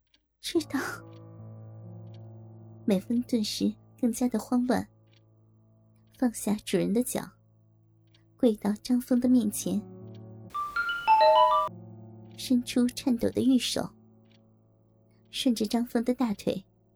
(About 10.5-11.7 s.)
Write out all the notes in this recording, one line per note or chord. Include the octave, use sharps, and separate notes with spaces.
D6
F6
F#7
A5
D#5
B5
D6